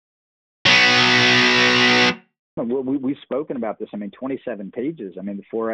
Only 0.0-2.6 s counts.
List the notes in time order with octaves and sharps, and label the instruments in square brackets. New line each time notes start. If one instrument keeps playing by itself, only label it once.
[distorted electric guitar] F#3 B3